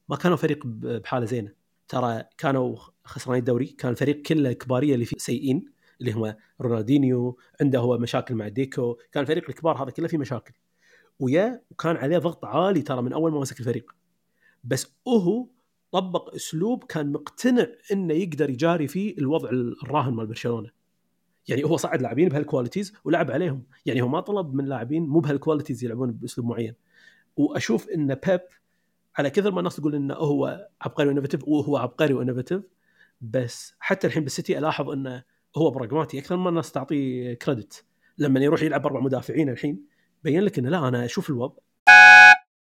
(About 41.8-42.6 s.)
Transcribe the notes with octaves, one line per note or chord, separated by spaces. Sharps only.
F#5 G#5